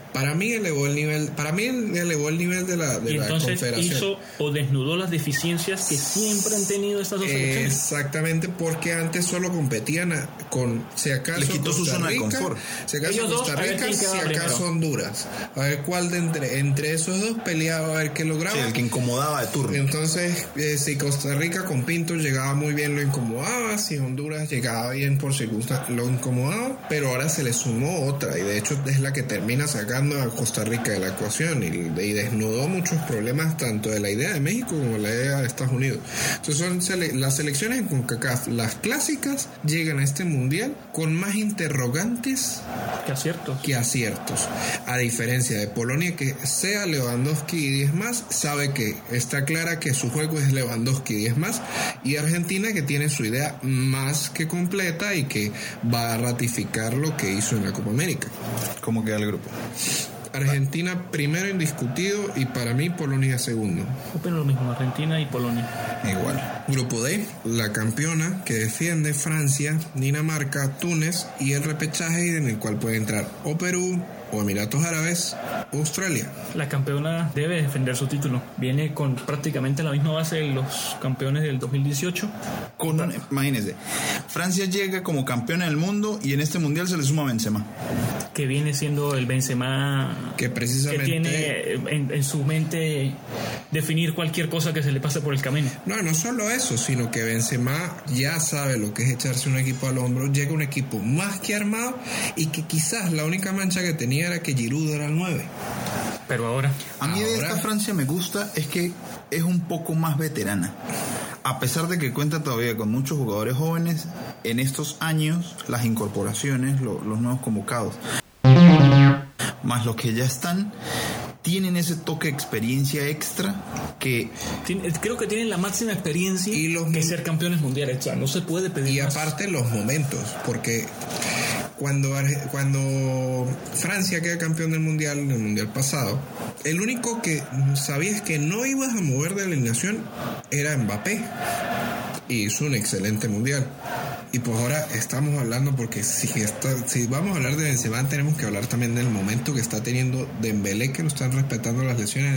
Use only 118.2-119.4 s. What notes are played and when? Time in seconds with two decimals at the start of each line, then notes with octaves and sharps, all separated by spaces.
118.44 C3
118.56 F3
118.68 D#3
118.80 C#3
118.91 C#3